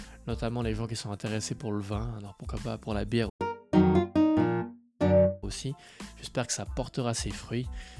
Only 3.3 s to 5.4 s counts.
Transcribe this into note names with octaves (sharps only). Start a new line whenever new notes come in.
A#4
F2 D#3 F#3 D#4
F4
D#4
A#2 F3
F#2 D3 F#3 D4